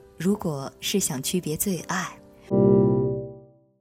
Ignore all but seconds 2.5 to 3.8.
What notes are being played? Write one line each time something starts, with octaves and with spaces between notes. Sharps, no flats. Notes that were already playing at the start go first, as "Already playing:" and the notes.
Already playing: C2 A#2 G3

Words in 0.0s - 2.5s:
如果是想区别最爱，